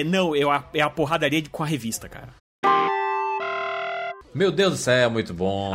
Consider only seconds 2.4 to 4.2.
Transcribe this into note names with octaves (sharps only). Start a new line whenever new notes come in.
F2 D#3 G4 C6
A5
E5 F5